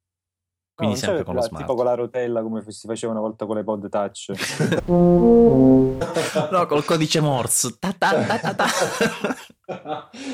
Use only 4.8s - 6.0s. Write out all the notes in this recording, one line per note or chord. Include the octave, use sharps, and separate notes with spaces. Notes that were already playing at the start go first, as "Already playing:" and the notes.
F3
A#3
C3